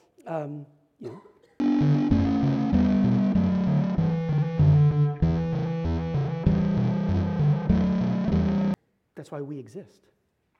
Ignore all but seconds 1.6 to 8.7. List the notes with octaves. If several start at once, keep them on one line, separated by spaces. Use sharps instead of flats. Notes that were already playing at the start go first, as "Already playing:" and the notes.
Already playing: B3 D4
D3
F#2 A3 C#4
C#3
E2 G3 B3
B2
F#2 F#3 A3
D3
G2 E3
D3
F#2 D3
D3
E2 E3
C#3
E2
C#3
E2 E3 G3
B2
F#2
D3
E2 F#3 A3
B2
F#3
E2 E3 G3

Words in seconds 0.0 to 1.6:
um, you know,